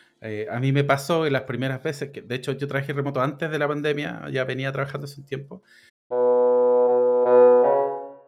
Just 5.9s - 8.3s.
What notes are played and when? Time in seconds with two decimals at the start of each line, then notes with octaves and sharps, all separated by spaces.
6.11 B2
6.88 B2
7.25 B2
7.63 C#3